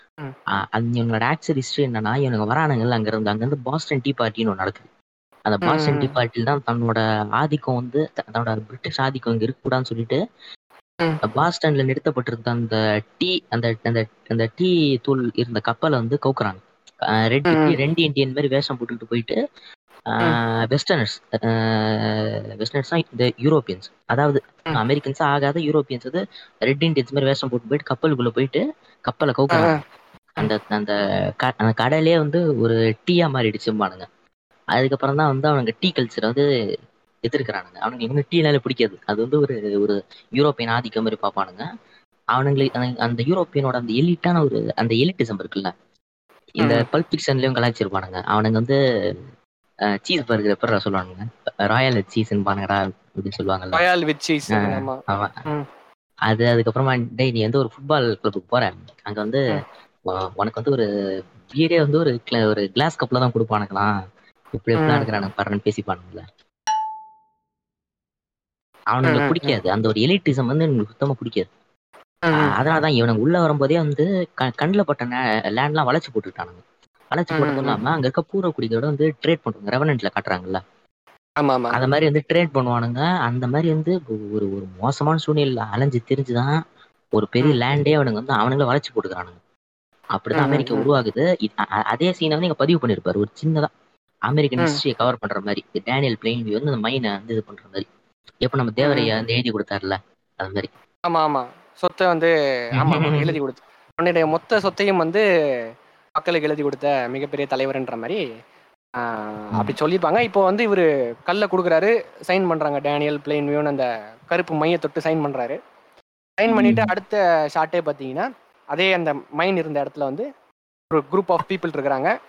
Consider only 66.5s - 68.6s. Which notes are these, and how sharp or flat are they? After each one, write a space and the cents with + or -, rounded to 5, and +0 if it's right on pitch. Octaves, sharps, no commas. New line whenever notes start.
A5 -20